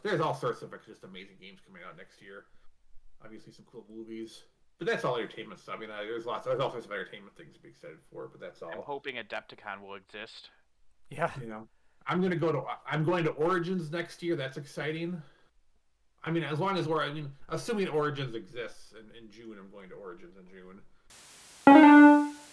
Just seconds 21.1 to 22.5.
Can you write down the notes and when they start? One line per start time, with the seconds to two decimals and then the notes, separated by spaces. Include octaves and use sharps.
21.67 C#4
21.75 D#4
21.83 D4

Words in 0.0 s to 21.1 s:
There's all sorts of like, just amazing games coming out next year. Obviously, some cool movies. But that's all entertainment stuff. I mean, uh, there's lots. There's all sorts of entertainment things to be excited for. But that's all. I'm hoping Adepticon will exist. Yeah. You know, I'm gonna go to. I'm going to Origins next year. That's exciting. I mean, as long as we're. I mean, assuming Origins exists in, in June, I'm going to Origins in June.